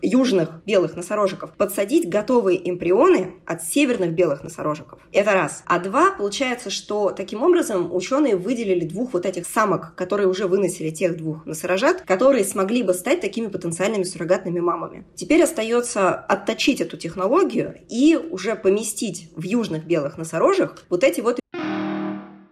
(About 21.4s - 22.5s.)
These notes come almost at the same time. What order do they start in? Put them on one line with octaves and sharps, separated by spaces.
F4 D#4 G3